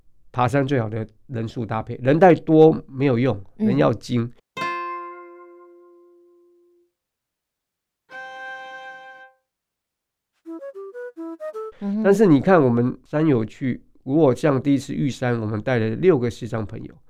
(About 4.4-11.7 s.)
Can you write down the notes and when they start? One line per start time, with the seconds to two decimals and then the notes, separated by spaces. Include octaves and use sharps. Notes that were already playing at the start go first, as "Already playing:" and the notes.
4.57 F4 C5
8.10 C5 G5
10.46 E4
10.60 C#5
10.75 G4
10.93 B4
11.16 E4
11.40 D#5
11.54 A4